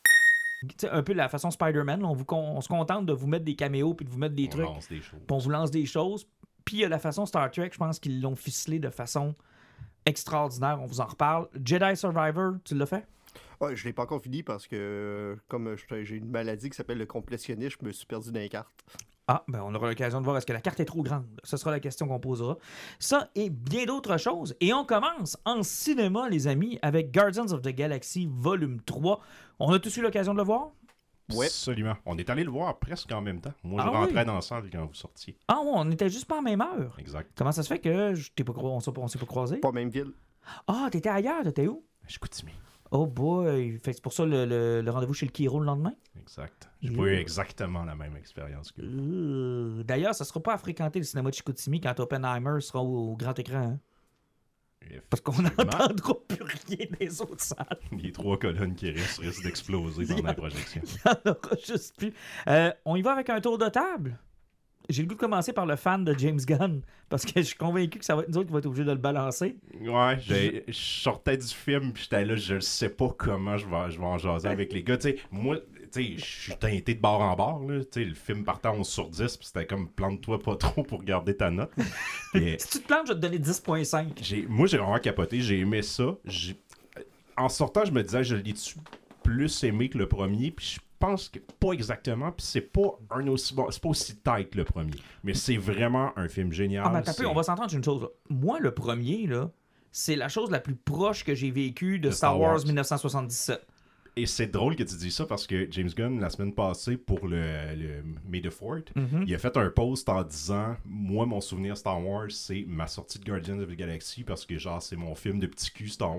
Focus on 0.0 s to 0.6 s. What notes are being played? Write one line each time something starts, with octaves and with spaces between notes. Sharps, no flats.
A#6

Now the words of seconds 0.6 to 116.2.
Tu sais, un peu la façon Spider-Man, on, vous on se contente de vous mettre des caméos puis de vous mettre des On trucs, lance des choses. puis on vous lance des choses. Puis il y a la façon Star Trek, je pense qu'ils l'ont ficelé de façon extraordinaire, on vous en reparle. Jedi Survivor, tu l'as fait? Ouais, je l'ai pas encore fini parce que, euh, comme j'ai une maladie qui s'appelle le complétionniste, je me suis perdu dans les cartes. Ah, ben on aura l'occasion de voir est-ce que la carte est trop grande. Ce sera la question qu'on posera. Ça et bien d'autres choses. Et on commence en cinéma, les amis, avec Guardians of the Galaxy Volume 3. On a tous eu l'occasion de le voir? Ouais. Absolument. On est allé le voir presque en même temps. Moi, Ah je rentrais oui? dans la salle quand vous sortiez. Ah ouais, on n'était juste pas en même heure. Exact. Comment ça se fait que je t'ai pas cro- on s'est pas, croisés? Pas même ville. Ah, t'étais ailleurs, t'étais où? Je continue. Oh boy! Fait c'est pour ça le, le- le rendez-vous chez le Kiro le lendemain? Exact. J'ai pas eu exactement la même expérience que Euh, D'ailleurs, ça sera pas à fréquenter le cinéma de Chicoutimi quand Oppenheimer sera au, au grand écran. hein? Parce qu'on n'entendra plus rien des autres salles. Les trois colonnes qui restent risquent d'exploser pendant la projection. Il n'y en aura juste plus. Euh, on y va avec un tour de table? J'ai le goût de commencer par le fan de James Gunn parce que je suis convaincu que ça va être nous autres qui va être obligés de le balancer. Ouais, j'ai- je sortais du film, puis j'étais là, je sais pas comment je vais, je vais en jaser avec les gars. Tu sais, moi, tu sais, je suis teinté de bord en bord, là. Tu sais, le film partait en 11 sur 10, puis c'était comme plante-toi pas trop pour garder ta note. Puis, Si tu te plantes, je vais te donner 10.5. j'ai- moi, j'ai vraiment capoté, j'ai aimé ça. En sortant, je me disais, je l'ai-tu plus aimé que le premier, puis je pense que pas exactement, puis c'est pas un aussi bon, c'est pas aussi tight que le premier, mais c'est vraiment un film génial. Ah, peu, c'est- on va s'entendre une chose. là. Moi, le premier, là, c'est la chose la plus proche que j'ai vécue de, De Star, Star Wars, Wars. 1977. Et c'est drôle que tu dis ça parce que James Gunn, la semaine passée, pour le, le May the Fourth, il a fait un post en disant Moi, mon souvenir Star Wars, c'est ma sortie de Guardians of the Galaxy parce que, genre, c'est mon film de petit cul Star